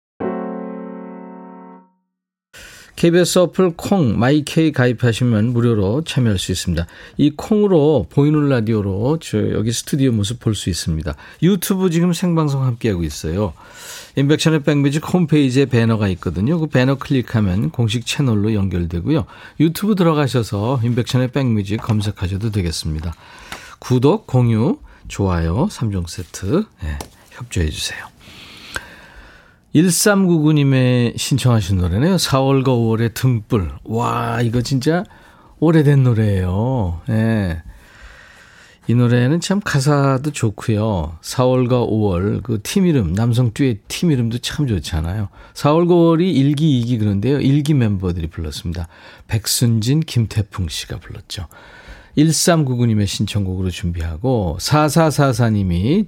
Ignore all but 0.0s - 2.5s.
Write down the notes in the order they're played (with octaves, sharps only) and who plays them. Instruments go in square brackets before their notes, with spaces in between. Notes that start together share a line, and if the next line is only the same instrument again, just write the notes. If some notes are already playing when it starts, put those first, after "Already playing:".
[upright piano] F#3 A3 C4 F#4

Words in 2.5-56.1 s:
KBS 어플 콩 마이케이 가입하시면 무료로 참여할 수 있습니다. 이 콩으로 보이는 라디오로 저 여기 스튜디오 모습 볼수 있습니다. 유튜브 지금 생방송 함께하고 있어요. 인백션의 백뮤직 홈페이지에 배너가 있거든요. 그 배너 클릭하면 공식 채널로 연결되고요. 유튜브 들어가셔서 인백션의 백뮤직 검색하셔도 되겠습니다. 구독, 공유, 좋아요 3종 세트 네, 협조해 주세요. 1399님의 신청하신 노래네요. 4월과 5월의 등불. 와, 이거 진짜 오래된 노래예요. 예. 네. 이 노래는 참 가사도 좋고요. 4월과 5월 그팀 이름 남성 듀엣 팀 이름도 참 좋잖아요. 4월과 5월이 1기 2기 그런데요. 1기 멤버들이 불렀습니다. 백순진, 김태풍 씨가 불렀죠. 1399님의 신청곡으로 준비하고 4444님이